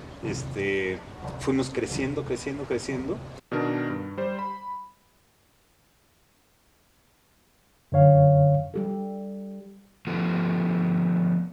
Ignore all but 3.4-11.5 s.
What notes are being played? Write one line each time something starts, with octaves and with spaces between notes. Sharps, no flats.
B2 D#3 D4 A#4
G2
G3 C5
B5
F#2 D3 C#5 F5
G3 G4 A4
F3 A3 B3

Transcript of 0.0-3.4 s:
este, fuimos creciendo, creciendo, creciendo